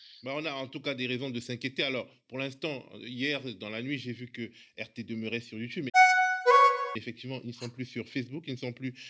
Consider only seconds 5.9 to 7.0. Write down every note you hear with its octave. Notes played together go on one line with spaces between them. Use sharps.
F#5
B4
C#5